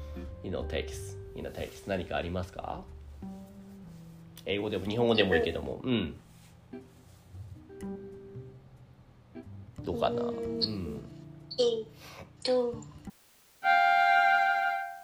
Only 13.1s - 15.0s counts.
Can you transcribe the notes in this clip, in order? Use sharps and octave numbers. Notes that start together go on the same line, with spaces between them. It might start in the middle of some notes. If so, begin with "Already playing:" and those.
F5 G5